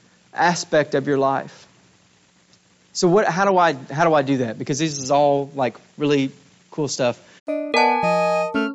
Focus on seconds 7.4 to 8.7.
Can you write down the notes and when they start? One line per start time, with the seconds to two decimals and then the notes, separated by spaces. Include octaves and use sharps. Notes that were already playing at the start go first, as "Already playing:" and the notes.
7.48 D4 D#5
7.74 B3 A#4 D5 D#5 F#5 G#5 A5
8.03 F3 D#5
8.55 A3 C#4 F6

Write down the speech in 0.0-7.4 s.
aspect of your life. So what, how do I, how do I do that? Because this is all like really cool stuff.